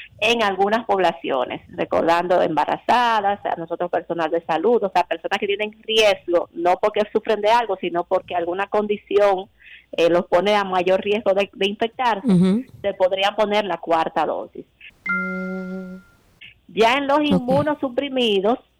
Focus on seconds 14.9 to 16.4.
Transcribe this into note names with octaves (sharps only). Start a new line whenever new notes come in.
F#3 F6 C7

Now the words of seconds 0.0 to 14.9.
en algunas poblaciones, recordando embarazadas, a nosotros personal de salud, o sea, personas que tienen riesgo, no porque sufren de algo, sino porque alguna condición eh, los pone a mayor riesgo de, de infectarse, se podrían poner la cuarta dosis.